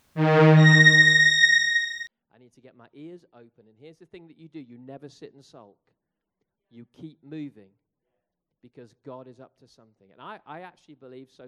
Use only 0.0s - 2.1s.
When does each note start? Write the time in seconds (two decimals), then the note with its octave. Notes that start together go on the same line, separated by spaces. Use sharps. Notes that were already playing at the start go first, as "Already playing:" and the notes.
0.15 D#3
0.55 A#6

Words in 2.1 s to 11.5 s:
I need to get my ears open. And here's the thing that you do you never sit and sulk, you keep moving because God is up to something. And I, I actually believe so.